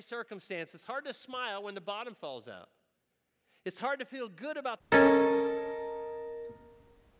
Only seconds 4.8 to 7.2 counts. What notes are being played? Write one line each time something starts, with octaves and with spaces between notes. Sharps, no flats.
C#4 A4 A#4 D#5 A5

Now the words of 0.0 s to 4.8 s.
circumstance. It's hard to smile when the bottom falls out. It's hard to feel good about